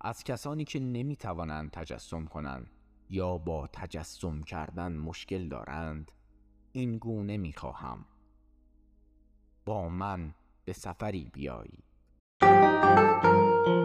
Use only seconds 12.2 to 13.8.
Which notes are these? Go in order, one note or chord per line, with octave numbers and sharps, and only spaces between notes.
G2 F3 G4
D#4
G2 F3 G4
A4
G2 F3 A#4
F3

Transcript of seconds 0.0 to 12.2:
از کسانی که نمی توانند تجسم کنند یا با تجسم کردن مشکل دارند این گونه می خواهم با من به سفری بیایید.